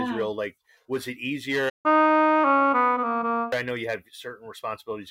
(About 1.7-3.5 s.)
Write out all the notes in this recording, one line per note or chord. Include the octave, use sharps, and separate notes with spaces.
D#4
C#4
B3
B3
A#3
A#3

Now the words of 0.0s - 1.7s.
Israel? Like, was it easier?